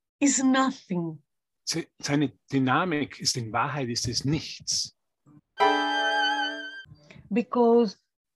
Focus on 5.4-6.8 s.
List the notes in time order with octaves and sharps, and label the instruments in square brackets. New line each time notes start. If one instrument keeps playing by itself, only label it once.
[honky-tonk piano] D4 A4 E5 [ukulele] G#4 G5 B5 [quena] G#5 [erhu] G6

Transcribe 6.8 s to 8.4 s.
because